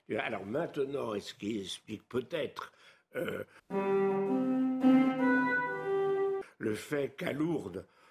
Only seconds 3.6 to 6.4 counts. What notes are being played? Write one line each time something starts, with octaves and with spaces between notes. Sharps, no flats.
G3
C4
C4
B4
G4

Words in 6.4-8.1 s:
le fait qu'à Lourdes,